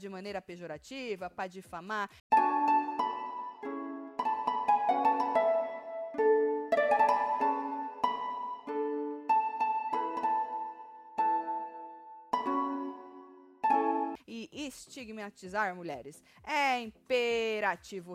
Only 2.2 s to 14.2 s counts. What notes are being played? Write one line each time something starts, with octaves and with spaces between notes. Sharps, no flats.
A5
D4 F#4 G#5
A5
B5
C#4 E4 G#4
B5
A5
B5
G#5
C#4 F#4 B4 F#5
A5
B5
E5
D4 A4
E5
D5
G#5
A5
B5
C#4 G#4 B4 A5
B5
D4 A4
A5
A5
E4 G#4 B4 B5
B5
A5
E4 B4 A5
B5
C#4 F#4
A5
C#4 E4 A4 G#5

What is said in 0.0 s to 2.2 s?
de maneira pejorativa para difamar